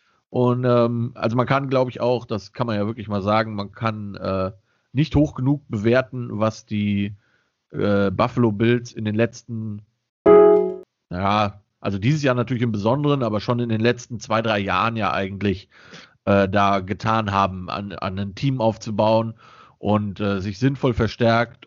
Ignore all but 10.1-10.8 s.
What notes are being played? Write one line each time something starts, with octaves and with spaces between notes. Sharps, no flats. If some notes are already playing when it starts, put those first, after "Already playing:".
F#3 E4 G#4